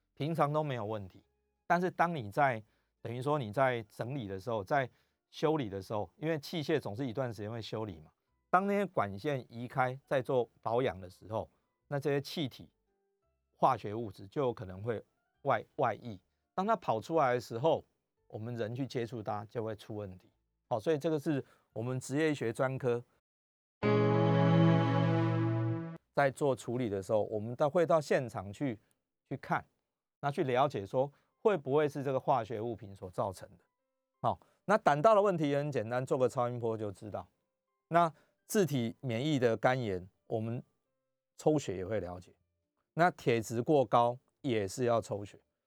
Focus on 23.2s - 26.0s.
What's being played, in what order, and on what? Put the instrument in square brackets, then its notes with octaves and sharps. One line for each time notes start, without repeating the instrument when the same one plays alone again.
[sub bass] A#2 [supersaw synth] E3 [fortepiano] G#3 [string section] C#4